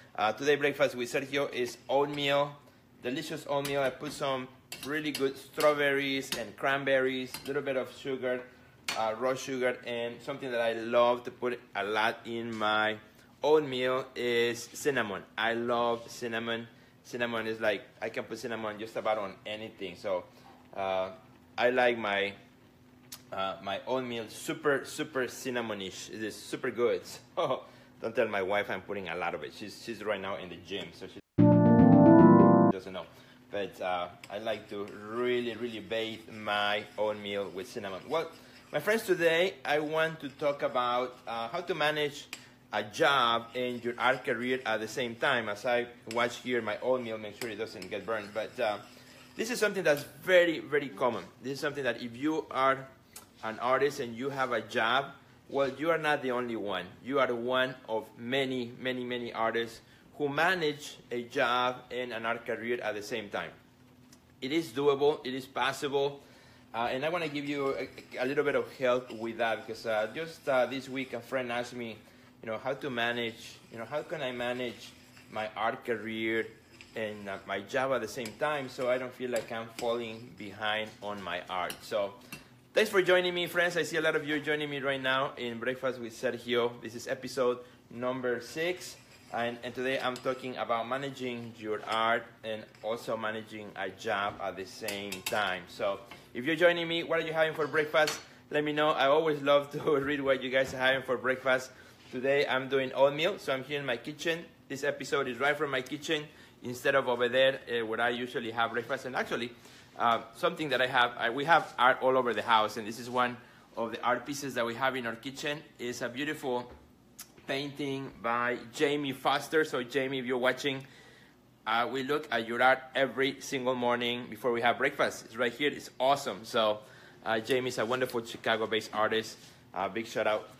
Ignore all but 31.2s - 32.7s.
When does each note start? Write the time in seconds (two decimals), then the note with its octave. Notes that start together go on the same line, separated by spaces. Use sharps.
31.38 A#2 F3 A3 D4
31.52 D4
31.66 A#3
31.79 E3 A3 C4
31.92 D4
32.06 E4
32.19 E3 G3 A#3 F4
32.39 G4